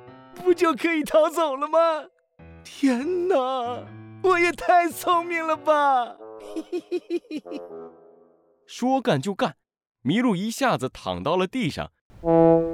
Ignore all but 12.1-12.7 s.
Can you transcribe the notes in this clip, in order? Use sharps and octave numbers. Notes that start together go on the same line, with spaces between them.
E3